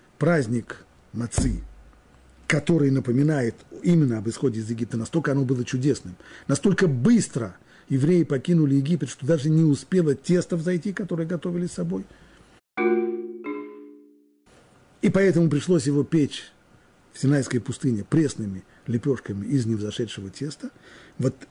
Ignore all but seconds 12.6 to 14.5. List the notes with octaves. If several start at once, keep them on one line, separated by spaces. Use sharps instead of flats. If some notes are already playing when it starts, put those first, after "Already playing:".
A3 D4 F4 F#4 A#4
D4 G#4